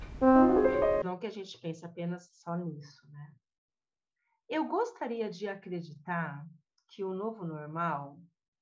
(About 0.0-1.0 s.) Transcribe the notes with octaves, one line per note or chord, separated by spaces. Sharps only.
C4
D#4
F4
F#4
G#4
C5
C#5
D#5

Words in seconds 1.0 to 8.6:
não que a gente pense apenas só nisso, né? Eu gostaria de acreditar que o novo normal